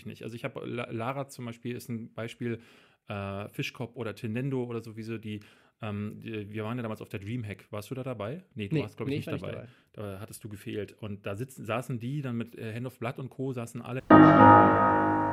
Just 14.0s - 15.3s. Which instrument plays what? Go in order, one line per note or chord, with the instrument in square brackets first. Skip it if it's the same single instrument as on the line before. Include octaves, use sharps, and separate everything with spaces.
[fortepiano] G#1 D#4
G#2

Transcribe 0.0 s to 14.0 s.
nicht. Also ich habe, La- Lara zum Beispiel ist ein Beispiel, äh, Fischkopf oder Tenendo oder sowieso, die Ähm, wir waren ja damals auf der Dreamhack. Warst du da dabei? Nee, du Nee, warst, glaube ich, nee, nicht, ich dabei. nicht Da hattest du gefehlt. Und da sitzen, saßen die dann mit äh, Hand of Blood und Co., saßen alle